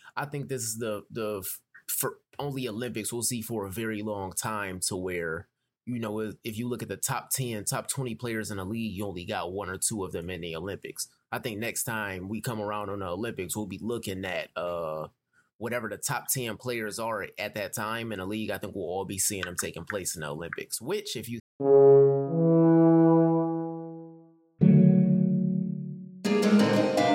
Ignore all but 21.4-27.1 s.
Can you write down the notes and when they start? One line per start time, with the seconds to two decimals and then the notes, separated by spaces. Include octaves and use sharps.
21.60 C#3
22.29 E3
24.61 D3 D#3 F#3 A3
26.25 A#3 D4 G#4 C#5
26.42 A2 G#3 A4 A#4 C#5
26.59 A#2 D3 D#3 C4 D4 F#4
26.73 A#4 C5 D#5
26.97 C3 F#3 D4 B4 F5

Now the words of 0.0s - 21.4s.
I think this is the the for only Olympics we'll see for a very long time to where you know, if if you look at the top 10, top 20 players in the league, you only got one or two of them in the Olympics. I think next time we come around on the Olympics, we'll be looking at uh whatever the top 10 players are at that time in the league. I think we'll all be seeing them taking place in the Olympics, which if you